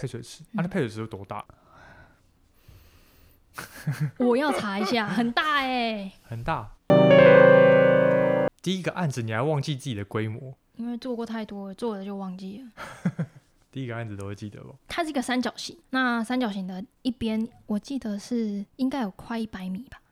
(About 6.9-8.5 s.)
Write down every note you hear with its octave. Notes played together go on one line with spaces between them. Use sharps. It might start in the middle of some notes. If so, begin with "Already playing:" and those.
Already playing: C3 D#3 F#3 D5
C#5
C5
B4
C5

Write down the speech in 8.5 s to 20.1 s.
第一个案子你还忘记自己的规模？因为做过太多了，做了就忘记了。第一个案子都会记得不？它是一个三角形，那三角形的一边，我记得是应该有快一百米吧？